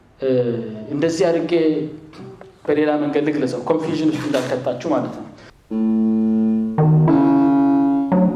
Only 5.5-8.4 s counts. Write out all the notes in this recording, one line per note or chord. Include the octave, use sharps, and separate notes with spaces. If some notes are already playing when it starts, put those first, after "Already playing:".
A2
B2 D#3
C#3 E4
D2 F#3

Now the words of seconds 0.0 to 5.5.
እንደዚህ አድርጌ በሌላ መንገድ ልግለጸው፣ ኮንፊዥን ውስጥ እንዳልከታችሁ ማለት ነው።